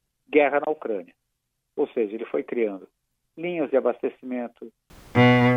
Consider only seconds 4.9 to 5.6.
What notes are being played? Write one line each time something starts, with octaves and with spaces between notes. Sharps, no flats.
B2